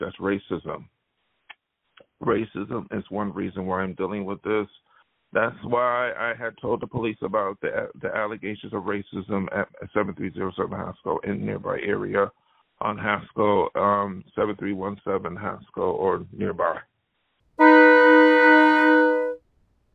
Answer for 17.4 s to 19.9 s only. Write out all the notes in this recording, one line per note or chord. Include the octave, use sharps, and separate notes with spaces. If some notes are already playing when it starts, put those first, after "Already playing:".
D#4 B4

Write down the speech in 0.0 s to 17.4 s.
That's racism racism is one reason why I'm dealing with this. That's why I had told the police about the the allegations of racism at 7307 Haskell in nearby area on Haskell, um, 7317 Haskell or nearby.